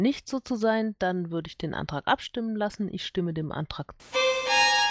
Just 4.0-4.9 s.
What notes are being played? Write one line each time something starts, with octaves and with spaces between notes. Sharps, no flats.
C5 D6
G#5 A#5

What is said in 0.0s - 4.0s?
nicht so zu sein. Dann würde ich den Antrag abstimmen lassen. Ich stimme dem Antrag